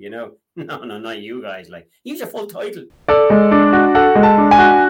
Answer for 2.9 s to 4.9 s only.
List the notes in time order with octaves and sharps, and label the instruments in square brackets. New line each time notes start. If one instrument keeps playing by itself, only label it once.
[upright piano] A4 [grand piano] D5
[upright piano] G#3
D4
F#4
[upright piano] A4 [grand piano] F#5
[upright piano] G#3
[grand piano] A5
[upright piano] D4
[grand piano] G#5
[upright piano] F#4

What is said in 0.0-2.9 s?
You know, no, no, not you guys. Like, use your full title.